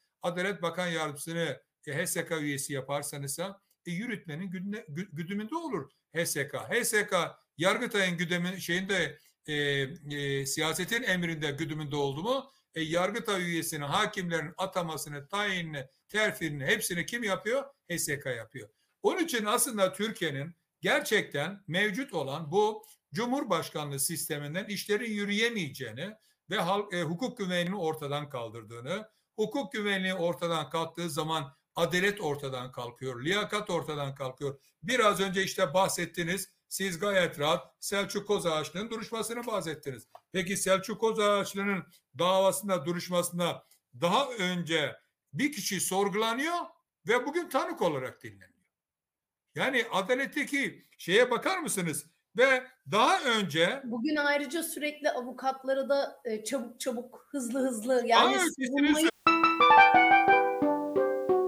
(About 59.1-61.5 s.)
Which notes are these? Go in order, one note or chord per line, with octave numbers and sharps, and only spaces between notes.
E4 E6
E6
B4 D6
A5
G5
E4 F#5
G5
G4 B4 G5
D4
G4 C5
F#4